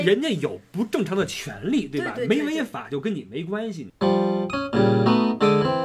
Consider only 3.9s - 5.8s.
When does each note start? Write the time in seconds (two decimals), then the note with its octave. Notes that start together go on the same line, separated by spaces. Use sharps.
4.01 F3 G3
4.50 C#4 D#6
4.73 A#2 C#3 G3
5.06 A3 B3 D#4 F#4
5.41 D3 G#3 A4 D5 D6 D#6
5.61 E3 C4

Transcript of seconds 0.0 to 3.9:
人家有不正常的权利，对吧？没对对对对违法就跟你没关系。